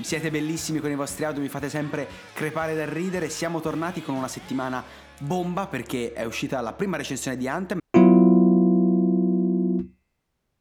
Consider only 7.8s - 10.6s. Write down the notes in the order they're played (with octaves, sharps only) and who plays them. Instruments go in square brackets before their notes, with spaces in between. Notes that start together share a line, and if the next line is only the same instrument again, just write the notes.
[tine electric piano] F#3 B3 E4 F4